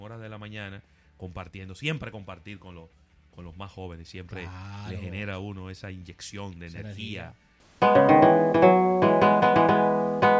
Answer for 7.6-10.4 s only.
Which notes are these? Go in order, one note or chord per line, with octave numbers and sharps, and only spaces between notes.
G#3 B3
C#3
D#3
E3
E3
F#3
E3 G#3
G#3 B3
G#3 B3
E3 G#3
G#3 B3
G#3 B3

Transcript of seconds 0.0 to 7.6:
horas de la mañana, compartiendo, siempre compartir con los, con los más jóvenes, siempre Claro. le genera a uno esa inyección de Esa energía, energía.